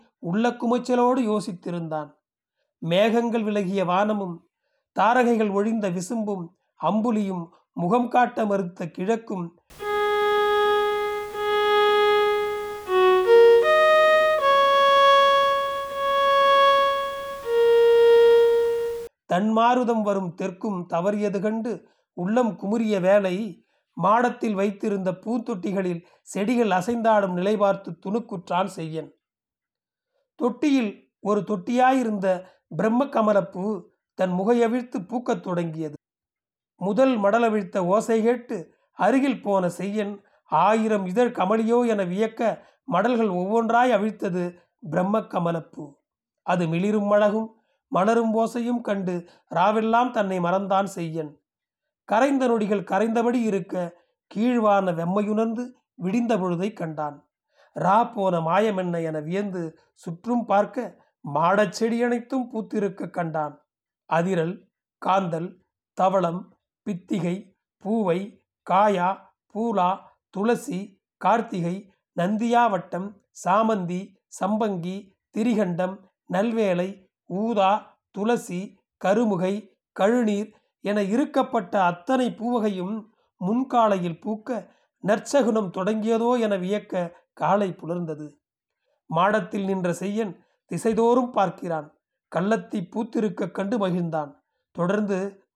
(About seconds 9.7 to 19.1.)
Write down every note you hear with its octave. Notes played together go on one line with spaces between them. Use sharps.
G#4
G#4
F#4
A#4
D#5
C#5
C#5
A#4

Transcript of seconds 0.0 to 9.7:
உள்ள குமைச்சலோடு யோசித்திருந்தான். மேகங்கள் விலகிய வானமும் தாரகைகள் ஒழிந்த விசும்பும் அம்புலியும் முகம் காட்ட மறுத்த கிழக்கும்